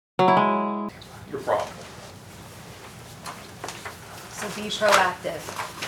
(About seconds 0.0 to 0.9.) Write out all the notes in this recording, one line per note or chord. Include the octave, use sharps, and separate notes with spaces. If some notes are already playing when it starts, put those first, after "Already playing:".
F#3
E4
G#3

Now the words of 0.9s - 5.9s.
your problem. So be proactive.